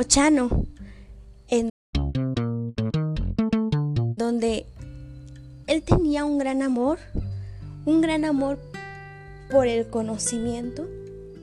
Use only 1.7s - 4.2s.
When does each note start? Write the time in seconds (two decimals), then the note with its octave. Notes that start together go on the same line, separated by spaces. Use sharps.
1.95 C#2
2.15 C3
2.37 A#2
2.78 A2
2.94 D#3
3.16 F1
3.38 A3
3.53 A3
3.72 D3
3.96 A#2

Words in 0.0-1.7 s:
Chano, en